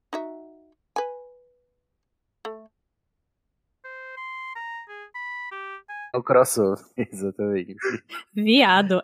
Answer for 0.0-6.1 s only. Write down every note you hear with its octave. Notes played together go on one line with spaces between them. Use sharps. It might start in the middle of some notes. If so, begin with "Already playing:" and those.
D#4 F#4 E5
B4 G#5
A3
C5
C6
A#5
G#4
B5
G4
G#5